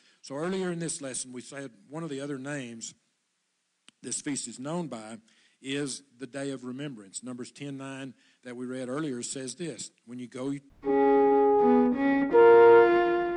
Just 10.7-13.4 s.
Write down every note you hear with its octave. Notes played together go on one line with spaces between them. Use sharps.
C#4 G#4
B3
C#4
F4 A#4